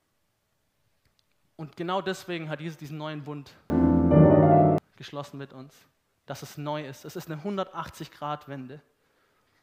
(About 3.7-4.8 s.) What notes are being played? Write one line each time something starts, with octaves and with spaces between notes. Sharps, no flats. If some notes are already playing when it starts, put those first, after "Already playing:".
Already playing: E2 C3 F3 A3 D4
G2 D#3 F#3 A3 D4 D5
D#5
F5
E5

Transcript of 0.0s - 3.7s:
Und genau deswegen hat Jesus diesen neuen Bund